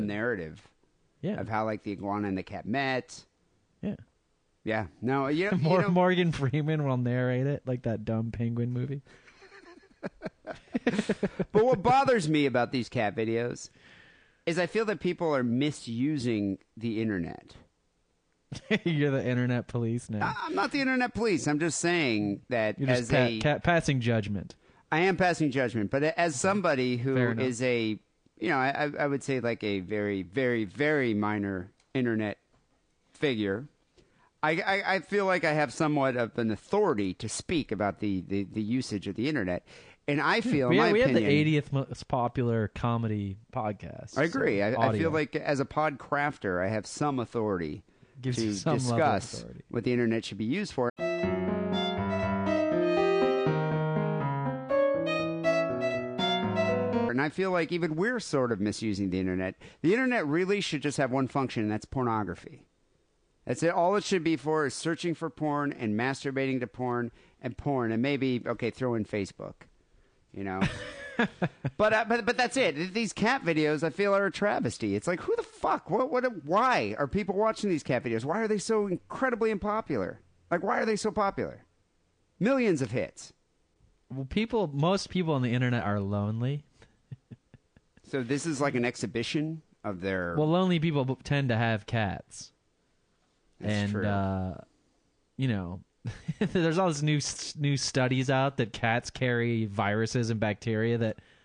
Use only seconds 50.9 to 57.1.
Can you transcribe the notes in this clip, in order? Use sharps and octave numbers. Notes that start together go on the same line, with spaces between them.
F3 E5
F#2
G#3
F#3 F5
G2
E5
G2
D#4 E5
F3
D#5
G4
C4
D#3
D#3
G#3
C#3
C4
D4 C#5
E3
D#5
E3
C#4 E5
B2
E5
B2
F#3 F5
G#2
E5
B3
A#3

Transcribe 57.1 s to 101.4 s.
And I feel like even we're sort of misusing the internet. The internet really should just have one function, and that's pornography. That's it. All it should be for is searching for porn and masturbating to porn and porn, and maybe okay, throw in Facebook. You know, but uh, but but that's it. These cat videos, I feel, are a travesty. It's like, who the fuck? What? What? Why are people watching these cat videos? Why are they so incredibly unpopular? Like, why are they so popular? Millions of hits. Well, people, most people on the internet are lonely. So this is like an exhibition of their. Well, lonely people tend to have cats, That's and true. uh, you know, there's all this new new studies out that cats carry viruses and bacteria that